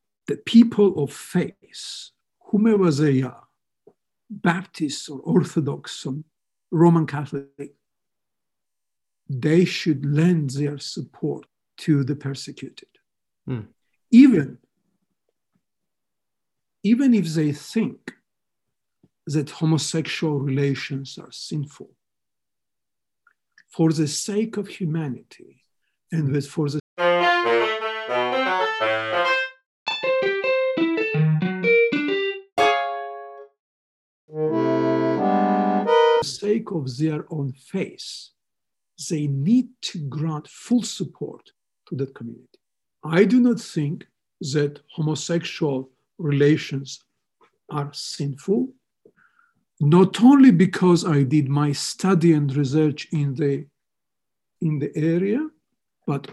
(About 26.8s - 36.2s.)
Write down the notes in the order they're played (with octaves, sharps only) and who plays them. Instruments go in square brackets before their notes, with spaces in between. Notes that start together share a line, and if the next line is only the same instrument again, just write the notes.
[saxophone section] F3
F4
A#2
A3
A3
B2
C4
F#3
A4
A2
F3
C5
[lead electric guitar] A5
C5
G4
C5
E4
A4
D#3
F#3
A#4
D4
G4
[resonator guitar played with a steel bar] G#4 C#5 F5
[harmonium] D#3
C3 A3 E4
G3 G#3 B3 D4
A#4 B4 D#5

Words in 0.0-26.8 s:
the people of faith, whomever they are, Baptists or Orthodox or Roman Catholic, they should lend their support to the persecuted. Mm. Even, even if they think that homosexual relations are sinful. For the sake of humanity and that for the